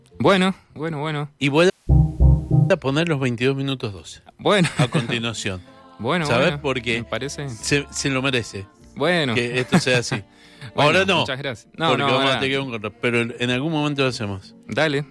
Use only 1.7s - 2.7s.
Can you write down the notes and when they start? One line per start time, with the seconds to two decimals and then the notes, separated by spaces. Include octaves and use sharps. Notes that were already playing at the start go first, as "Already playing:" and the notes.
1.89 C2 C3 D#3
2.20 C2 C3 D#3
2.51 C3 D#3